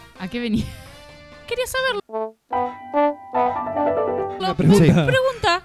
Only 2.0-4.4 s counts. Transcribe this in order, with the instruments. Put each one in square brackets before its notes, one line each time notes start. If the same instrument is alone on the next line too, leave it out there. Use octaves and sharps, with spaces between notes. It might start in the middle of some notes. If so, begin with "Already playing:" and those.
[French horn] A3
[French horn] B3 [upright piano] G5 B5
[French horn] D4
[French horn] B3 [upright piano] E5 A5
[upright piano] G5 B5
A5 D6
E5 A5
[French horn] D4 [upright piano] D5 G5
[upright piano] B4 E5
A4 D5
G4 B4
G4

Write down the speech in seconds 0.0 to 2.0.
¿A qué venía? Quería saberlo.